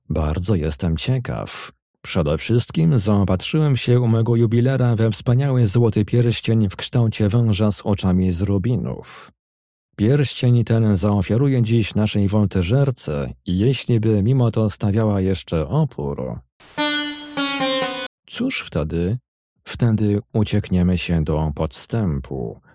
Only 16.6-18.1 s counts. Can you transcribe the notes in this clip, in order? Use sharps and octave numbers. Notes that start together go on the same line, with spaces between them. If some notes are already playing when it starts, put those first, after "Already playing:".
D4
C#4
C4
B3